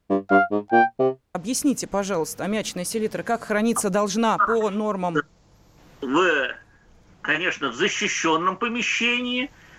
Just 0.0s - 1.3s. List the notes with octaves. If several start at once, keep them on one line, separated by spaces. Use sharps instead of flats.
G2
G2 F5
G#2
A#2 G5
C3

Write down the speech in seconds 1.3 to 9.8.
Объясните, пожалуйста, аммиачная селитра, как храниться должна по нормам? В, конечно, в защищенном помещении